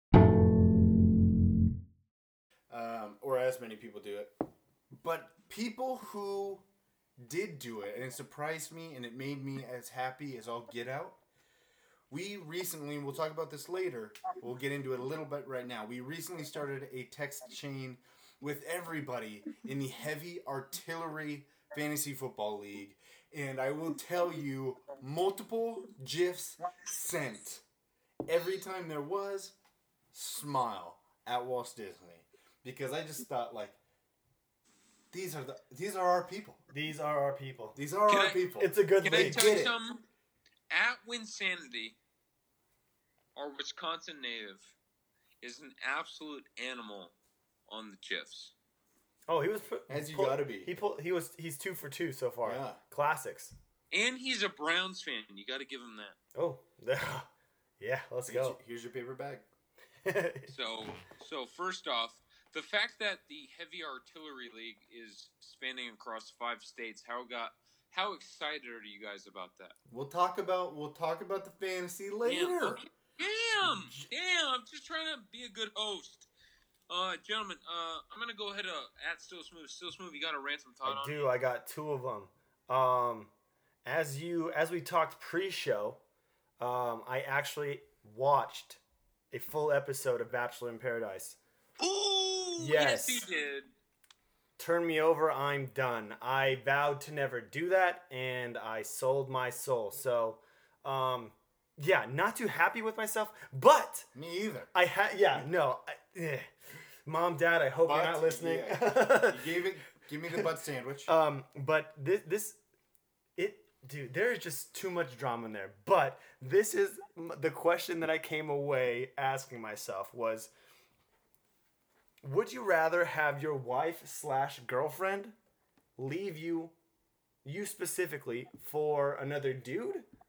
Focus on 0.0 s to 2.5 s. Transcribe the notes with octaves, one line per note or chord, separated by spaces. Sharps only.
F1 F#2 A2 A3